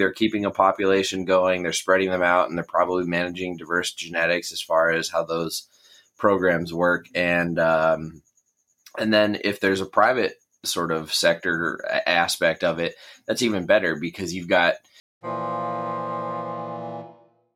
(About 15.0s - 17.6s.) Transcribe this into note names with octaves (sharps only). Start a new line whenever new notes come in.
A#2 E3 F3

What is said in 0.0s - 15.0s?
They're keeping a population going. They're spreading them out, and they're probably managing diverse genetics as far as how those programs work. And um, and then if there's a private sort of sector aspect of it, that's even better because you've got